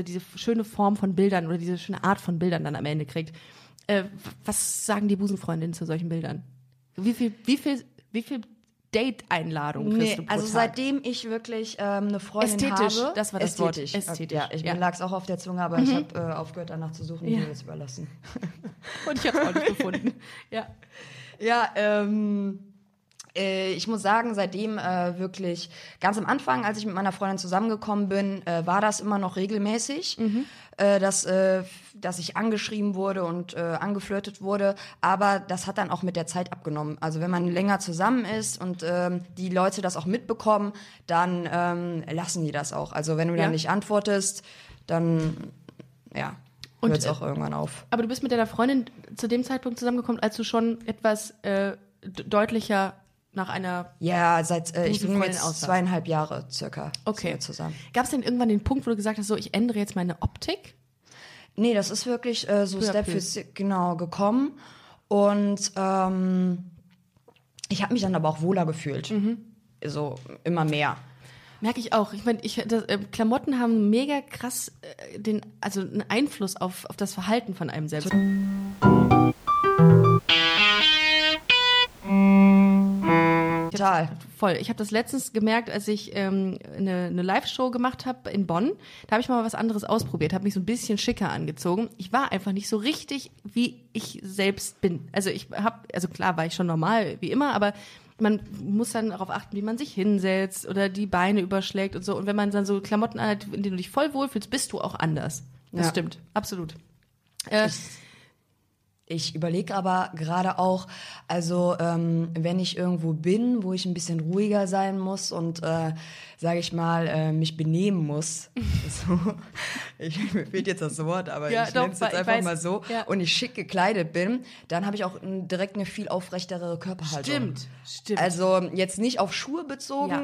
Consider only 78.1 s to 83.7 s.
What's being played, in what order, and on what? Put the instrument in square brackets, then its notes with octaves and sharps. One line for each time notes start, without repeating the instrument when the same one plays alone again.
[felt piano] G3 A#6
E1 D#2 B2 G3 B5 F6
B2 D#3 F#5 G5 D6 D7
[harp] D6
G4
E3
A#2
D6
[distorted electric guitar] E3
G#3
D#4
B4
[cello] G3
E3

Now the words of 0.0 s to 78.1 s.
diese schöne Form von Bildern oder diese schöne Art von Bildern dann am Ende kriegt. Äh, was sagen die Busenfreundinnen zu solchen Bildern? Wie viel, wie viel, wie viel Date-Einladungen kriegst Nee, also Tag? seitem ich wirklich ähm, eine Freundin Ästhetisch, habe. das war das Wort. ästhetisch. Ästhetisch, Ja, ich ja. mir lag's auch auf der Zunge, aber ich habe äh, aufgehört danach zu suchen, Ja. dir das überlassen. Und ich habe auch nicht gefunden. Ja. Ja, ähm, äh, ich muss sagen, seitdem äh, wirklich ganz am Anfang, als ich mit meiner Freundin zusammengekommen bin, äh, war das immer noch regelmäßig, äh, dass, äh, dass ich angeschrieben wurde und äh, angeflirtet wurde. Aber das hat dann auch mit der Zeit abgenommen. Also wenn man länger zusammen ist und ähm, die Leute das auch mitbekommen, dann ähm, lassen die das auch. Also wenn du Ja. dann nicht antwortest, dann ja, Und, hört es äh, auch irgendwann auf. Aber du bist mit deiner Freundin zu dem Zeitpunkt zusammengekommen, als du schon etwas äh, deutlicher nach einer Ja, seit äh, ich bin jetzt aussahst. zweieinhalb Jahre circa Okay. zusammen. Gab es denn irgendwann den Punkt, wo du gesagt hast, so ich ändere jetzt meine Optik? Nee, das ist wirklich äh, so à Step für Step genau gekommen und ähm, ich habe mich dann aber auch wohler gefühlt. Mhm. So immer mehr. Merke ich auch. Ich meine, ich, das, äh, Klamotten haben mega krass äh, den, also einen Einfluss auf, auf das Verhalten von einem selbst.